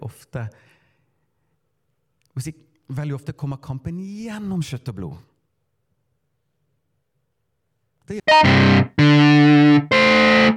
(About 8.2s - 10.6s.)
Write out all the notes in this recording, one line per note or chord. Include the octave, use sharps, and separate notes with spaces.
D#5 A#5
G2 C3
D3
A3 C5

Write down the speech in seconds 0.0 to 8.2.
ofte Veldig ofte kommer kampen gjennom kjøtt og blod. Det